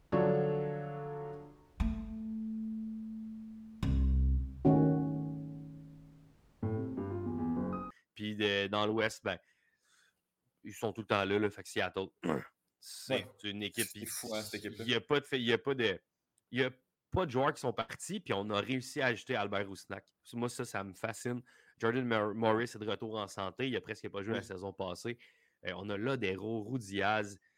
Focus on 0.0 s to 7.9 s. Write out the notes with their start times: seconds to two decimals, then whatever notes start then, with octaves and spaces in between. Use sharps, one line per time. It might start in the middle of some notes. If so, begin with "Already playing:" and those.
0.12 D3 F3 F#3 D4 A4 C#5
1.80 A3
3.83 C2
4.65 D#3 A3 C#4 F#4
6.63 A2
6.76 C3
6.97 G2
7.10 F4
7.26 E2
7.38 E2
7.56 F#1
7.73 D#6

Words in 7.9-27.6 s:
Puis de- dans l'Ouest, ben, ils sont tout le temps là, là fait que Seattle. C'est Ouais. une équipe. Hein. Il n'y a pas de il a pas de. Il y a pas de joueurs qui sont partis, puis on a réussi à ajouter Albert Roussenac. Moi, ça, ça me fascine. Jordan Mor- Morris est de retour en santé. Il a presque pas joué la saison passée. Euh, on a là des Roro Diaz,